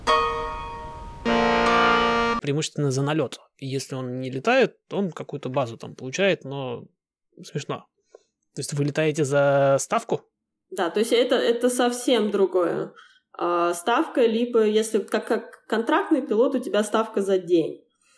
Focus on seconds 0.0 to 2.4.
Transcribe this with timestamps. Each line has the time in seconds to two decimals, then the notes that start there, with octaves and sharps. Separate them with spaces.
0.07 A#4 D#5 C#6
1.26 D3 F3 A#3
1.66 D5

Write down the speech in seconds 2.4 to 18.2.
преимущественно за налет. И если он не летает, он какую-то базу там получает, но смешно. То есть вы летаете за ставку? Да, то есть это, это совсем другое. А, ставка, либо если как, как контрактный пилот, у тебя ставка за день.